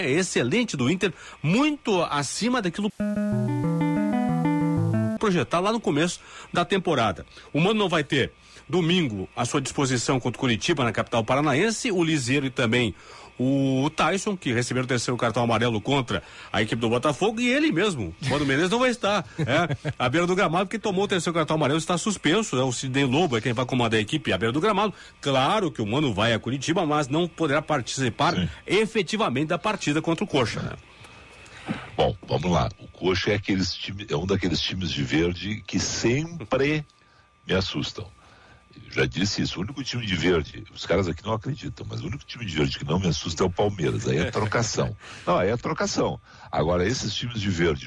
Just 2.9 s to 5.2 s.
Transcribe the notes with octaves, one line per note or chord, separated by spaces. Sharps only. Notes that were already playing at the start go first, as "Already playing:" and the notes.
G#3
G#3
B2
D4
E3
D4
G#3
B3
E3
D4
E3
A2
A3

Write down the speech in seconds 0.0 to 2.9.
é excelente do Inter, muito acima daquilo